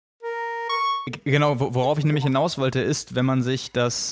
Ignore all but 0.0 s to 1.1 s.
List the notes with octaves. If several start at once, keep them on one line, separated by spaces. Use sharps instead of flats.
A#4
C#6